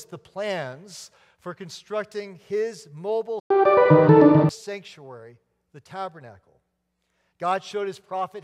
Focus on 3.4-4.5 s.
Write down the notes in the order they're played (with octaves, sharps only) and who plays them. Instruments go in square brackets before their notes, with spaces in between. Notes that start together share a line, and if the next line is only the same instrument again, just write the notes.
[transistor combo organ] G4
D5
B4
D#3
A4
D4
D#3